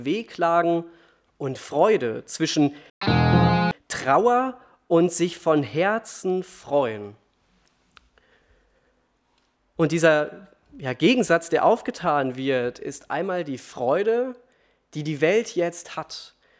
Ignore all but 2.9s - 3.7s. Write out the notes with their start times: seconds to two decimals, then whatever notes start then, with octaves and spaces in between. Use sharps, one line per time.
3.03 G3
3.07 E1 G#3
3.33 F3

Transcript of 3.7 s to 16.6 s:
Trauer und sich von Herzen freuen. Und dieser ja, Gegensatz, der aufgetan wird, ist einmal die Freude, die die Welt jetzt hat,